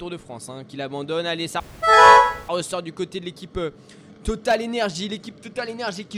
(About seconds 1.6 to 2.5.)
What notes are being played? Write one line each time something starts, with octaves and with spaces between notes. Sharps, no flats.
A4 B4 C#5 E5 G#5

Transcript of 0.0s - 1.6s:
Tour de France, hein, qu'il abandonne. Allez, ça